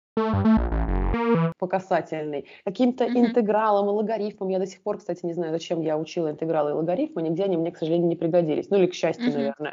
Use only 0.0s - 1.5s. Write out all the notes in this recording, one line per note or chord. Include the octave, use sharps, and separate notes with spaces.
A3
G2
A3
A#1
A1
F#1
F#1
A#3
E3